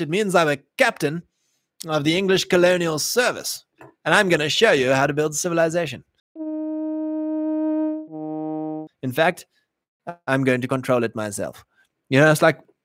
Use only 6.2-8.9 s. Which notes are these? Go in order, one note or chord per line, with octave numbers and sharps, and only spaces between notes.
D#4
D#3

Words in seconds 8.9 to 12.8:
In fact, I'm going to control it myself. You know, it's like